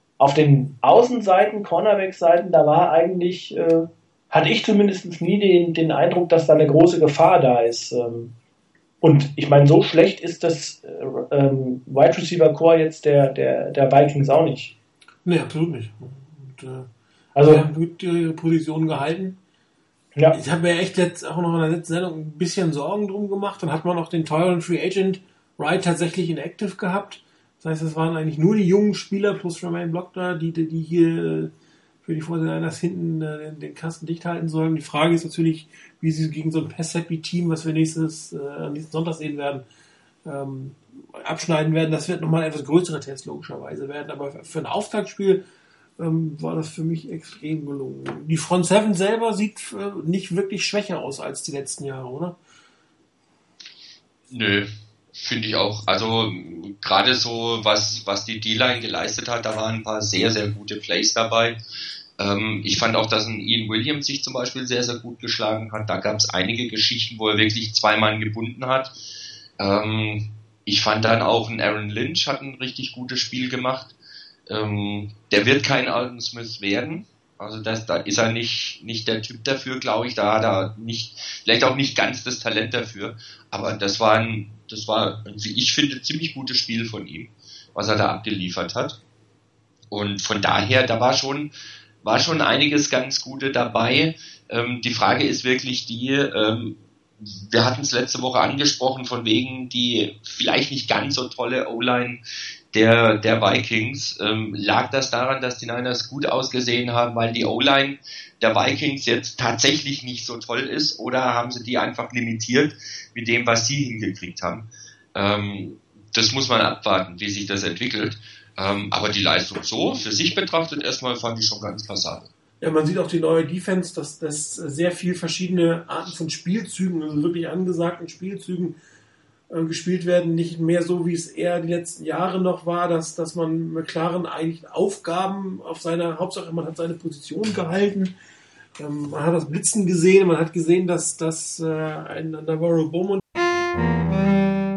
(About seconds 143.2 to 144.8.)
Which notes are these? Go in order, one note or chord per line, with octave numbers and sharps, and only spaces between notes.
F4
E2 A#3
G3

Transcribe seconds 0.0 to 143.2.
auf den Außenseiten, Cornerback-Seiten, da war eigentlich, äh, hatte ich zumindest nie den, den Eindruck, dass da eine große Gefahr da ist. Ähm, und ich meine, so schlecht ist das äh, ähm, Wide Receiver Core jetzt der, der, der Vikings auch nicht. Nee, absolut nicht. Und, äh, Also, sie haben gut ihre Position gehalten. ja, Ich habe mir echt jetzt auch noch in der letzten Sendung ein bisschen Sorgen drum gemacht. Dann hat man noch den teuren Free Agent Wright tatsächlich in Active gehabt. Das heißt, es waren eigentlich nur die jungen Spieler plus Jermaine Block da, die, die die hier äh, für die Vorderliners hinten äh, den, den Kasten dicht halten sollen. Die Frage ist natürlich, wie sie gegen so ein Pass-Happy-Team, was wir nächstes, äh, nächsten Sonntag sehen werden, ähm, abschneiden werden. Das wird nochmal ein etwas größere Test logischerweise werden. Aber für ein Auftaktspiel ähm, war das für mich extrem gelungen. Die Front 7 selber sieht äh, nicht wirklich schwächer aus als die letzten Jahre, oder? Nö, finde ich auch. Also gerade so, was, was die D-Line geleistet hat, da waren ein paar sehr, sehr gute Plays dabei. Ähm, ich fand auch, dass ein Ian Williams sich zum Beispiel sehr, sehr gut geschlagen hat. Da gab es einige Geschichten, wo er wirklich zwei Mann gebunden hat. Ähm, ich fand dann auch ein Aaron Lynch hat ein richtig gutes Spiel gemacht. Ähm, der wird kein Alden Smith werden. Also das, da ist er nicht, nicht der Typ dafür, glaube ich. Da hat er nicht, vielleicht auch nicht ganz das Talent dafür. Aber das war ein, das war, wie ich finde, ziemlich gutes Spiel von ihm, was er da abgeliefert hat. Und von daher, da war schon, war schon einiges ganz Gute dabei. Ähm, die Frage ist wirklich die, ähm, wir hatten es letzte Woche angesprochen, von wegen die vielleicht nicht ganz so tolle O-Line der, der Vikings. Ähm, lag das daran, dass die Niners gut ausgesehen haben, weil die O-Line der Vikings jetzt tatsächlich nicht so toll ist, oder haben sie die einfach limitiert mit dem, was sie hingekriegt haben? Ähm, das muss man abwarten, wie sich das entwickelt. Ähm, aber die Leistung so für sich betrachtet erstmal fand ich schon ganz passabel. Ja, man sieht auch die neue Defense, dass, dass sehr viel verschiedene Arten von Spielzügen, also wirklich angesagten Spielzügen äh, gespielt werden. Nicht mehr so, wie es eher die letzten Jahre noch war, dass, dass man mit klaren eigentlich Aufgaben auf seiner, Hauptsache man hat seine Position gehalten. Ähm, man hat das Blitzen gesehen, man hat gesehen, dass, dass äh, ein Navarro Bowman